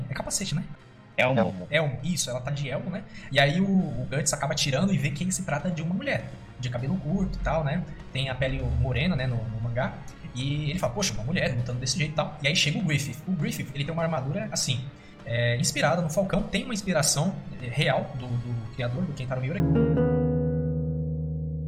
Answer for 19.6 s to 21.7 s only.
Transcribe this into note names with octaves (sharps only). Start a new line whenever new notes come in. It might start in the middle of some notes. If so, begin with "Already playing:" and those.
Already playing: D#2 C#3 E3
A#3
B3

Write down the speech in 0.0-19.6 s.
É capacete, né? Elmo. Elmo, isso, ela tá de elmo, né? E aí o, o Guts acaba tirando e vê que ele se trata de uma mulher, de cabelo curto e tal, né? Tem a pele morena, né, no, no mangá. E ele fala, poxa, uma mulher lutando desse jeito e tal. E aí chega o Griffith. O Griffith, ele tem uma armadura assim, é, inspirada no Falcão, tem uma inspiração é, real do, do criador, do Kentaro Miura,